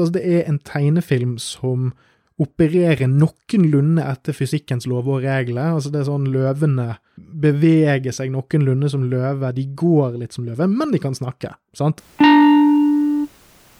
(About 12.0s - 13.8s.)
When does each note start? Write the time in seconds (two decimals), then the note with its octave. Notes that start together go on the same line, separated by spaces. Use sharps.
12.20 D4 A#5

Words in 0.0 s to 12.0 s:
Altså, det er en tegnefilm som opererer noenlunde etter fysikkens lover og regler. Altså det er sånn Løvene beveger seg noenlunde som løve, de går litt som løve, men de kan snakke. sant?